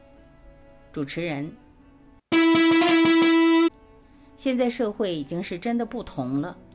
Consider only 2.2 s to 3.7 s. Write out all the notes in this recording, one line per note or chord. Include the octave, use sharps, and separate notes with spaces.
E4
E4
E4
F4
E4
E4
E4